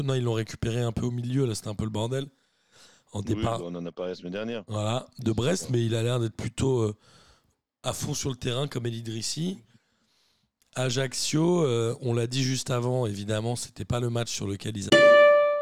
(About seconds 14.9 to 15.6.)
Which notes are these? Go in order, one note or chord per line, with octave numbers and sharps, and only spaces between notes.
D5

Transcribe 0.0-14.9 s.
Non, ils l'ont récupéré un peu au milieu. Là, c'était un peu le bordel. en Oui, départ. bah, on en a parlé la semaine dernière. Voilà, de Brest, mais il a l'air d'être plutôt euh, à fond sur le terrain comme El Idrissi. Ajaccio, euh, on l'a dit juste avant, évidemment, c'était pas le match sur lequel ils